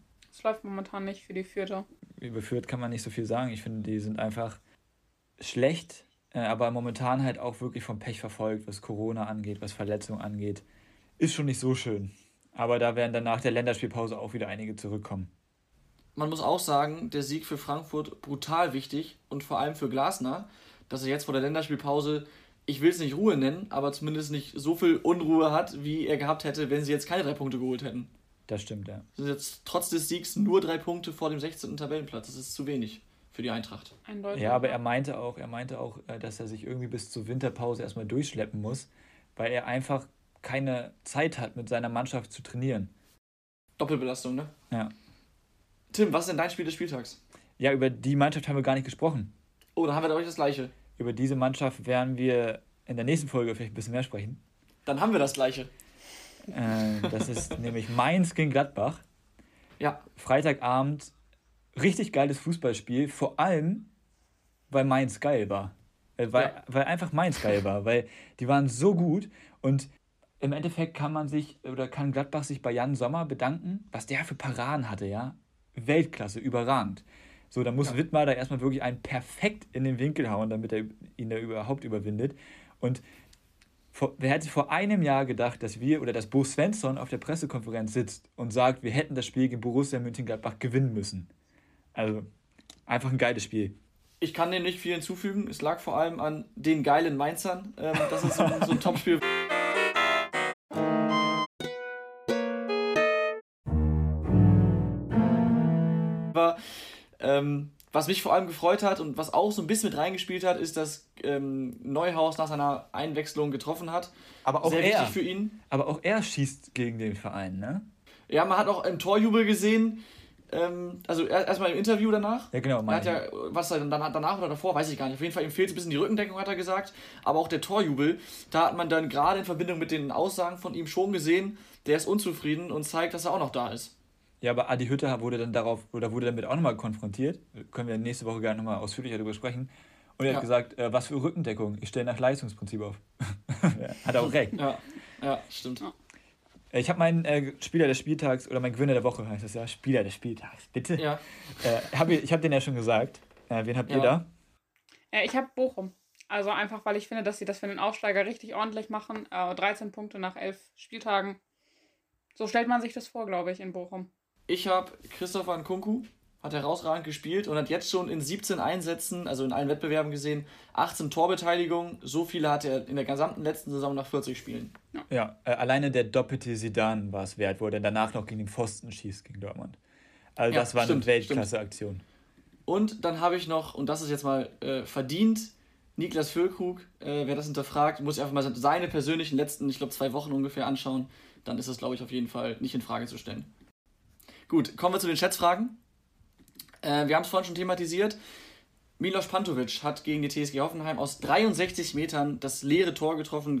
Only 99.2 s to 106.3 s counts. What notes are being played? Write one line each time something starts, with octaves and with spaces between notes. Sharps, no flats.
F2 F3 F4 G4
F3 A#3 D4 D#4
G3 D#4 F#4 A4 A#4
E2 G3 F4 E5
D#3 F#3 A#3 B3
D2 D#3 E3 A3
C6
B4 F#5
A#3 B4 C#5
G#4
A4 D#5
D#2
B1 G#2 D3 E3 F#3
B2 F3 A3 A#3
E3 A3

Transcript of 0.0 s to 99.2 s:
Es läuft momentan nicht für die Vierte. Über Fürth kann man nicht so viel sagen. Ich finde, die sind einfach schlecht äh, aber momentan halt auch wirklich vom Pech verfolgt, was Corona angeht, was Verletzungen angeht. Ist schon nicht so schön. Aber da werden dann nach der Länderspielpause auch wieder einige zurückkommen. Man muss auch sagen, der Sieg für Frankfurt brutal wichtig und vor allem für Glasner, dass er jetzt vor der Länderspielpause, ich will es nicht Ruhe nennen, aber zumindest nicht so viel Unruhe hat, wie er gehabt hätte, wenn sie jetzt keine drei Punkte geholt hätten. Das stimmt, ja. Sind jetzt trotz des Siegs nur drei Punkte vor dem 16. Tabellenplatz. Das ist zu wenig für die Eintracht. Eindeutig. Ja, aber er meinte auch, er meinte auch, äh, dass er sich irgendwie bis zur Winterpause erstmal durchschleppen muss, weil er einfach keine Zeit hat, mit seiner Mannschaft zu trainieren. Doppelbelastung, ne? Ja. Tim, was ist denn dein Spiel des Spieltags? Ja, über die Mannschaft haben wir gar nicht gesprochen. Oh, dann haben wir da euch das gleiche. Über diese Mannschaft werden wir in der nächsten Folge vielleicht ein bisschen mehr sprechen. Dann haben wir das gleiche. Äh, das ist nämlich Mainz gegen Gladbach. Ja. Freitagabend, richtig geiles Fußballspiel, vor allem, weil Mainz geil war. Äh, weil, ja. weil einfach Mainz geil war, weil die waren so gut und im Endeffekt kann man sich oder kann Gladbach sich bei Jan Sommer bedanken, was der für Paraden hatte, ja. Weltklasse, überragend. So, da muss ja. Wittmar da erstmal wirklich einen perfekt in den Winkel hauen, damit er ihn da überhaupt überwindet. Und vor, wer hätte vor einem Jahr gedacht, dass wir oder dass Bo Svensson auf der Pressekonferenz sitzt und sagt, wir hätten das Spiel gegen Borussia Mönchengladbach gewinnen müssen. Also, einfach ein geiles Spiel. Ich kann dem nicht viel hinzufügen. Es lag vor allem an den geilen Mainzern, ähm, dass es so, so ein Topspiel